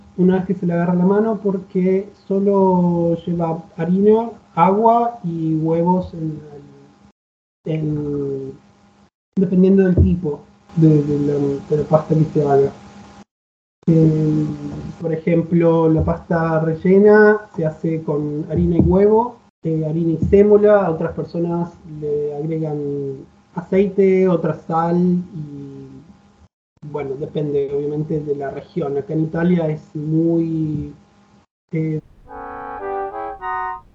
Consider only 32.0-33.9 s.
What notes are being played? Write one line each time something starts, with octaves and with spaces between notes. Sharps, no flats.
B3 C#4 A4 G5 G#5
B3 D4 G4
E4 G#4 C#5 G5
F#4 A#5 C6 D#6